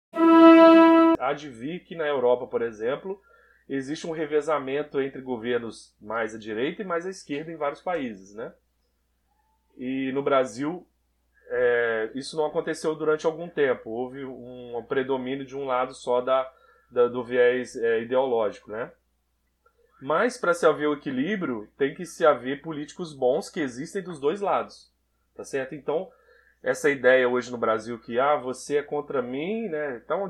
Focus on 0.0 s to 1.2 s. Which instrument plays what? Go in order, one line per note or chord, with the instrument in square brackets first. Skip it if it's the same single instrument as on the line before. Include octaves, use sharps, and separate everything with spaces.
[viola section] E4